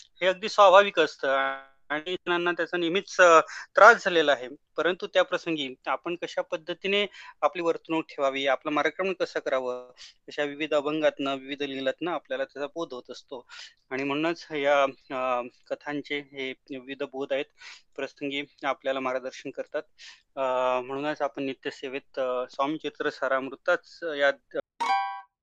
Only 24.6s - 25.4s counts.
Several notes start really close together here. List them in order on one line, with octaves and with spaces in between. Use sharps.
A#5 C#6 B5 G5